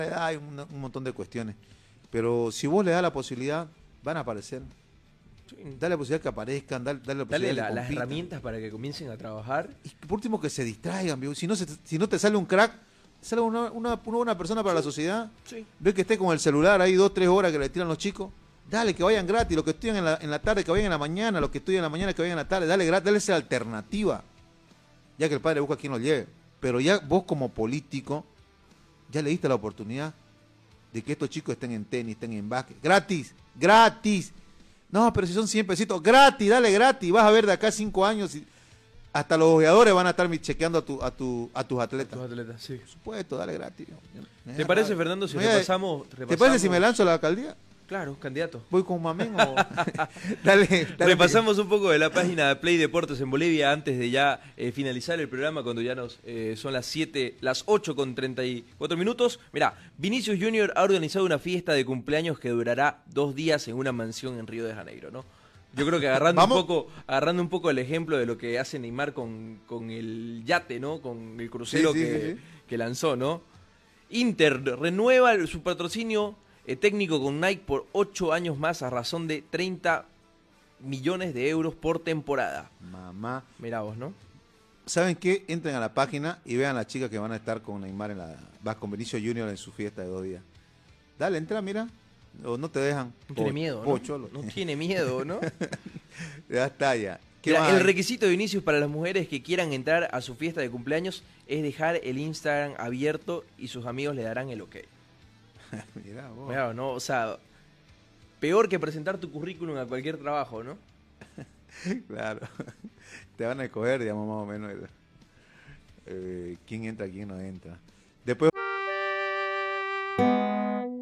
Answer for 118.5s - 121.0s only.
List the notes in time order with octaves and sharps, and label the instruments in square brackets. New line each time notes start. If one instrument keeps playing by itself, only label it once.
[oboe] G4 [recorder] A#4
[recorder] D5
[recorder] G#3 [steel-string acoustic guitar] B3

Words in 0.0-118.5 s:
la edad hay un, un montón de cuestiones. Pero si vos le das la posibilidad, van a aparecer. Dale la posibilidad que aparezcan, dale, dale la Dale posibilidad la- que las herramientas para que comiencen a trabajar. Y por último que se distraigan, si no, se- si no te sale un crack, sale una, una, una buena persona para la sociedad. Sí. Ve que esté con el celular ahí dos, tres horas que le tiran los chicos. Dale, que vayan gratis. Los que estudian en la, en la tarde, que vayan en la mañana. Los que estudian en la mañana, que vayan en la tarde. Dale gratis, dale esa alternativa. Ya que el padre busca a quien lo lleve. Pero ya vos como político, ya le diste la oportunidad de que estos chicos estén en tenis, estén en básquet. Gratis, gratis. No, pero si son 100 pesitos, gratis, dale gratis. Vas a ver de acá a cinco años y hasta los ojeadores van a estar chequeando a, tu, a, tu, a tus atletas. Tus atletas, sí. Por supuesto, dale gratis. ¿Te parece, Fernando, si a- repasamos, ¿Te repasamos- parece si me lanzo a la alcaldía? Claro, candidato. ¿Voy con Mamén o...? dale, dale. Repasamos un poco de la página de Play Deportes en Bolivia antes de ya eh, finalizar el programa cuando ya nos eh, son las 7, las 8 con 34 minutos. Mirá, Vinicius Junior ha organizado una fiesta de cumpleaños que durará dos días en una mansión en Río de Janeiro, ¿no? Yo creo que agarrando un poco, agarrando un poco el ejemplo de lo que hace Neymar con, con el yate, ¿no? Con el crucero Sí, sí, que, sí, que lanzó, ¿no? Inter renueva su patrocinio eh, técnico con Nike por 8 años más a razón de 30 millones de euros por temporada. Mamá. Mirá vos, ¿no? ¿Saben qué? Entren a la página y vean las chicas que van a estar con Neymar en la. Vas con Benicio Junior en su fiesta de dos días. Dale, entra, mira. O no te dejan. No tiene O- miedo, o ¿no? No tiene miedo, ¿no? Ya está, ya. ¿Qué Mira, más el requisito de inicio para las mujeres que quieran entrar a su fiesta de cumpleaños es dejar el Instagram abierto y sus amigos le darán el ok. Mirá vos. Mirá, ¿no? O sea, peor que presentar tu currículum a cualquier trabajo, ¿no? Claro. Te van a escoger, digamos, más o menos. eh, quién entra, quién no entra. Después,